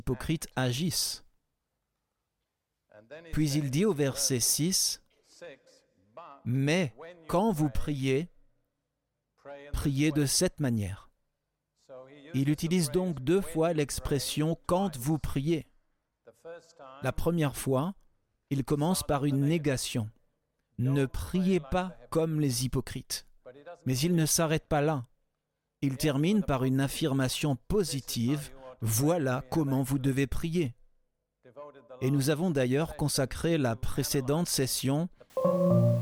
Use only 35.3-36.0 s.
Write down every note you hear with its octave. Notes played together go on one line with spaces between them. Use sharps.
C5
F3 C#5
A#2 D5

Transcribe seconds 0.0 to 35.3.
hypocrites agissent. Puis il dit au verset 6, Mais quand vous priez, priez de cette manière. Il utilise donc deux fois l'expression quand vous priez. La première fois, il commence par une négation. Ne priez pas comme les hypocrites. Mais il ne s'arrête pas là. Il termine par une affirmation positive. Voilà comment vous devez prier. Et nous avons d'ailleurs consacré la précédente session